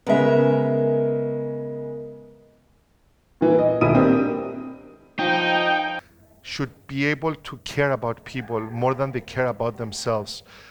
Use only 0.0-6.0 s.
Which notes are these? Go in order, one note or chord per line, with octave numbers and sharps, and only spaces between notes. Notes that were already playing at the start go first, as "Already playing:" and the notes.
C#3 G#3 B3 A#4 E5
A#2 E3
D#5
D#1 B1 G#3 E4 D#6 D#7
A#3 C4 D4 G4
F3 D#4 G5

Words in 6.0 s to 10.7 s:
should be able to care about people more than they care about themselves.